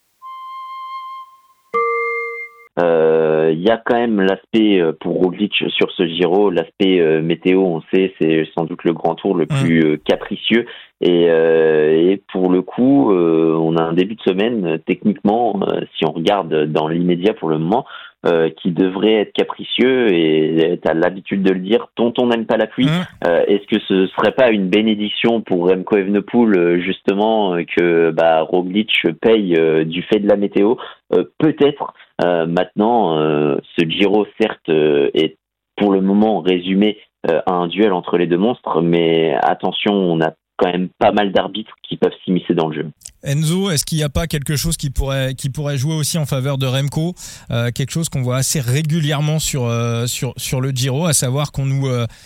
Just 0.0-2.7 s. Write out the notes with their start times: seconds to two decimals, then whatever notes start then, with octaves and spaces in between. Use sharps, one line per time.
0.22 C6
1.74 A#4 D6 C7